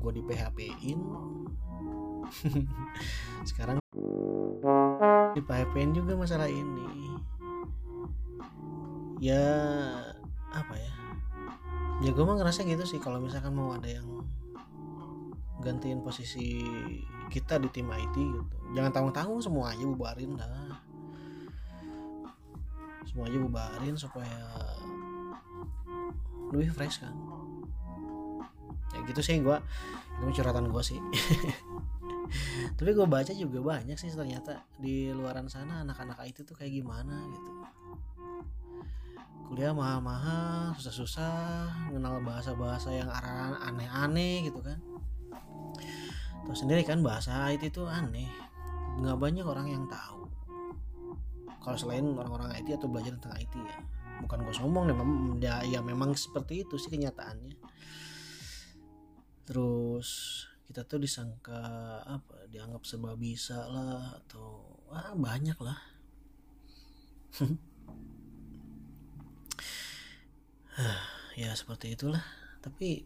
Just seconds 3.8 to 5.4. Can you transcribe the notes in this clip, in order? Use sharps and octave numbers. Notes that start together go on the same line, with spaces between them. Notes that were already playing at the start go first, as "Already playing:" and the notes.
G1
C#3
G#3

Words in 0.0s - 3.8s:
gue di PHP in sekarang